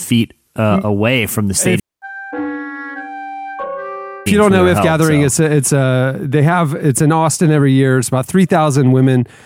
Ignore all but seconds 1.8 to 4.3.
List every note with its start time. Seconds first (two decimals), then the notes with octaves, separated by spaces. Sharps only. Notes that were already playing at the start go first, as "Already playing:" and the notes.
2.03 G5
2.33 C#4 D4 B4 F#5
2.96 G5
3.59 C5 C#5 C#6
3.77 G4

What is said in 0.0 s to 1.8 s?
feet uh, away from the stadium.